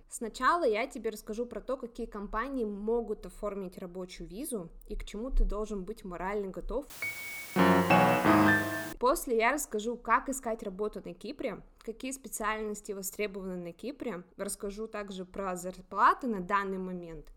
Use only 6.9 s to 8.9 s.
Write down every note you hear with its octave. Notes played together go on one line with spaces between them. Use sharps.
C#7
F#2 F3 F#3
B1 E3 C#5 F#5 G#5 E7
D#2 G#2 E4 D#6
G6 A6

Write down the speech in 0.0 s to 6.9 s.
Сначала я тебе расскажу про то, какие компании могут оформить рабочую визу и к чему ты должен быть морально готов.